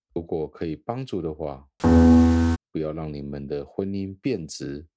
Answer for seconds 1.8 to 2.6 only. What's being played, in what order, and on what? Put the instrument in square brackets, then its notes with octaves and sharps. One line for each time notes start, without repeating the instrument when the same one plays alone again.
[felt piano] E2